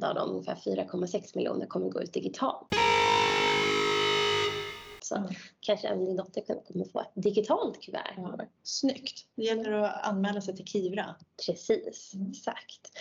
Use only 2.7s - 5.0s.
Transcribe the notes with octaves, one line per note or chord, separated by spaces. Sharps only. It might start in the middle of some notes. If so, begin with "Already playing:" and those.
G#4 A#4